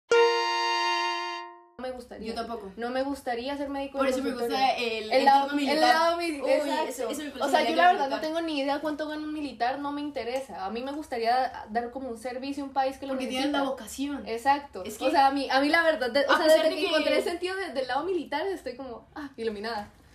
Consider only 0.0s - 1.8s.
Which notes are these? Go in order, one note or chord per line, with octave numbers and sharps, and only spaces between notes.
F4 A#4 A#5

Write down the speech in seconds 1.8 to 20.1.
me gustaría. Yo tampoco. No me gustaría ser médico por de eso me consultorio. gusta el, el lado, entorno el militar. lado Uy, eso- eso parece o sea, yo la verdad no militar. tengo ni idea cuánto gana un militar, no me interesa. A mí me gustaría dar como un servicio a un país que lo Porque necesita. tienen la vocación. Exacto. Es o que- sea, a mí, a mí la verdad, de- o sea, desde de que, que- encontré el sentido de- del lado militar, estoy como, ah, iluminada.